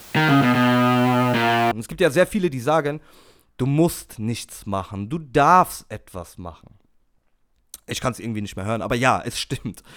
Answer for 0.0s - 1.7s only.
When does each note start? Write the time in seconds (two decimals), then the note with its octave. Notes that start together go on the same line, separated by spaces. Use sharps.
0.16 D#3
0.29 C#3
0.42 B2
0.55 B2
1.34 A#2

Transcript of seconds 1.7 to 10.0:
Und es gibt ja sehr viele, die sagen, du musst nichts machen, du darfst etwas machen. Ich kann es irgendwie nicht mehr hören, aber ja, es stimmt.